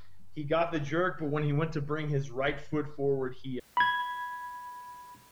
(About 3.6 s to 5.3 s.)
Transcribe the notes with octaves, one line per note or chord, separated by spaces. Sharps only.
B5 G#6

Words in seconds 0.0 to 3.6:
He got the jerk, but when he went to bring his right foot forward, he